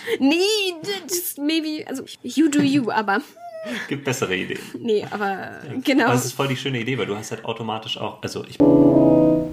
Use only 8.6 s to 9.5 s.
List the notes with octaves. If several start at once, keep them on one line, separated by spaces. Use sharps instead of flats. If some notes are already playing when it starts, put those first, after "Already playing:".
Already playing: E2 C#3 E3 D4
D#4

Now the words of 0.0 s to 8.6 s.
Nee, just maybe, also you do you, aber Gibt bessere Ideen. Nee, aber genau. Aber es ist voll die schöne Idee, weil du hast halt automatisch auch, also ich